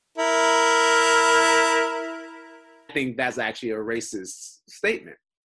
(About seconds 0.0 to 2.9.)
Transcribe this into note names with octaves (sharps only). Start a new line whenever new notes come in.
E4 A#4